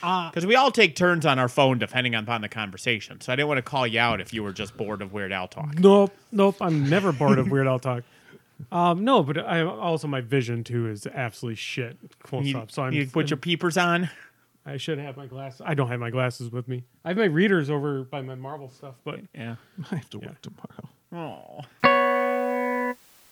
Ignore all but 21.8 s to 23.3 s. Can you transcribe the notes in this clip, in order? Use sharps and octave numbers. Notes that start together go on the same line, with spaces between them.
B3 C#5